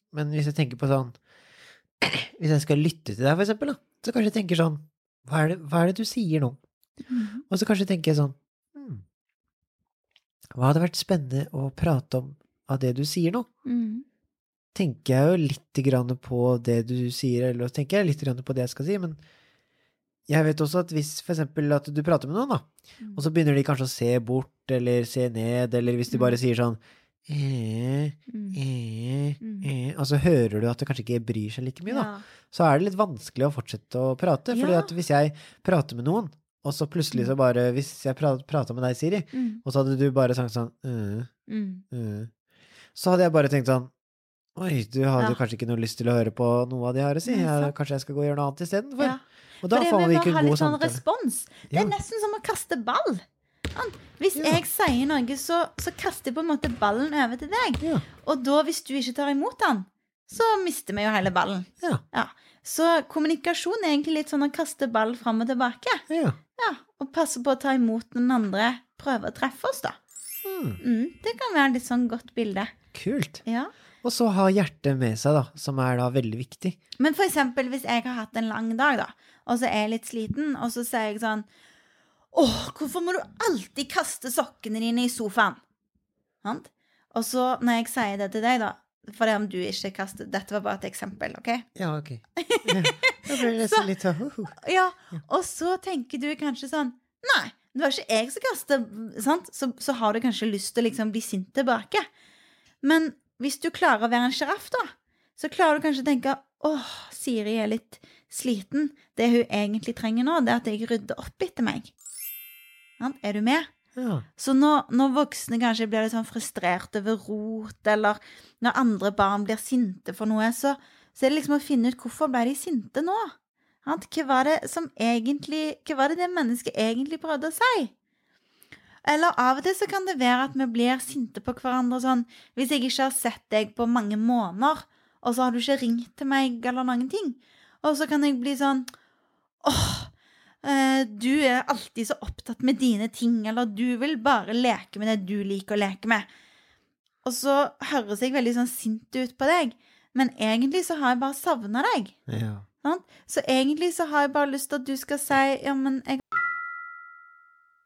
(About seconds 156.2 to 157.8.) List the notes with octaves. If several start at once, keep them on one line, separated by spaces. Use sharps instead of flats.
E6 F6 B6